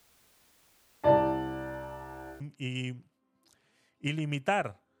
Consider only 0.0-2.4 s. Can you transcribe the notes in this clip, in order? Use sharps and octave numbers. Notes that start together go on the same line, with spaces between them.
C2 D5 A5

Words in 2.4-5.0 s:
y limitar